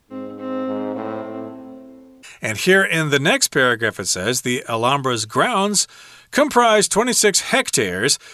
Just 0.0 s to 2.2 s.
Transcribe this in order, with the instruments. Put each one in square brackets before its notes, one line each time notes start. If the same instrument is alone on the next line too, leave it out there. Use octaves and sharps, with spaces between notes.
[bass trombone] G#2 [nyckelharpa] C4
[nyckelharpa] C4
[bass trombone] G#2
[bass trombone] A2 [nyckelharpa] C4
[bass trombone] A2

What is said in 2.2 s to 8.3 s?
And here in the next paragraph, it says the Alhambra's grounds comprise 26 hectares,